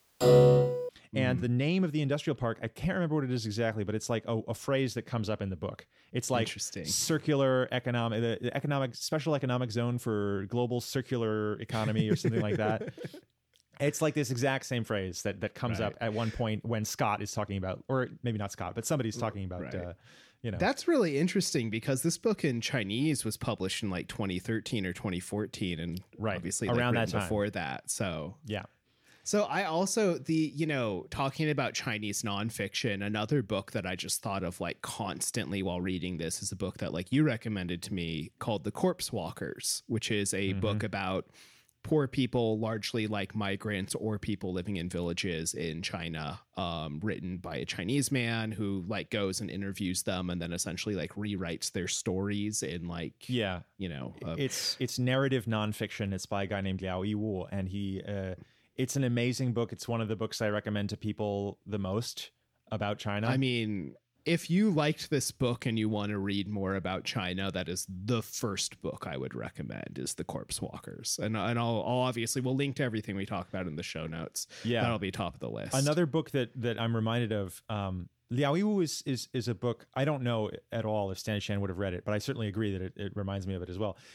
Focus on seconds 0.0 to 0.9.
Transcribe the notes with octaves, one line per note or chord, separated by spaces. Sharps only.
C#2 B2 F#3 B4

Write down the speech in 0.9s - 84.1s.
And the name of the industrial park, I can't remember what it is exactly, but it's like a, a phrase that comes up in the book. It's like circular economic, the economic special economic zone for global circular economy or something like that. It's like this exact same phrase that that comes Right. up at one point when Scott is talking about, or maybe not Scott, but somebody's talking about, Right. uh, you know, That's really interesting because this book in Chinese was published in like 2013 or 2014, and Right. obviously like, Around that time. before that. So yeah. So I also the you know talking about Chinese nonfiction, another book that I just thought of like constantly while reading this is a book that like you recommended to me called The Corpse Walkers, which is a book about poor people, largely like migrants or people living in villages in China, um, written by a Chinese man who like goes and interviews them and then essentially like rewrites their stories in like Yeah. you know it's it's narrative nonfiction. It's by a guy named Liao Yiwu, and he uh, it's an amazing book. It's one of the books I recommend to people the most about China. I mean, if you liked this book and you want to read more about China, that is the first book I would recommend is The Corpse Walkers. And and I'll, I'll obviously we'll link to everything we talk about in the show notes. Yeah. That'll be top of the list. Another book that that I'm reminded of, um, Liao Yiwu is, is is a book I don't know at all if Stanley Chan would have read it, but I certainly agree that it, it reminds me of it as well.